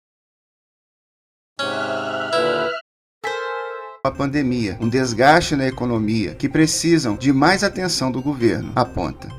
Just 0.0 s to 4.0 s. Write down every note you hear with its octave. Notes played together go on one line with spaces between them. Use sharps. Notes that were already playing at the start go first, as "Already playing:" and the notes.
G#2 C3 C#4 E5 F6 F#6
D#2 A#2 D3 E4 B4
A4 A#4 C5 E5 G#5 B6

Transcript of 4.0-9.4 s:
a pandemia, um desgaste na economia, que precisam de mais atenção do governo, aponta.